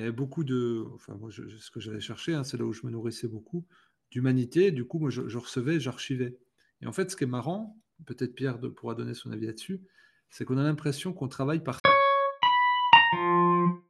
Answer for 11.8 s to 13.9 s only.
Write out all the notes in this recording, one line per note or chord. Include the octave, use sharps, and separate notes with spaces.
C#5
B5
A#5
F3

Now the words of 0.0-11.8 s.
y avait beaucoup de, enfin moi, ce que j'allais chercher, hein, c'est là où je me nourrissais beaucoup, d'humanité. Du coup, moi, je, recevais, j'archivais. Et en fait, ce qui est marrant, peut-être Pierre pourra donner son avis là-dessus, c'est qu'on a l'impression qu'on travaille par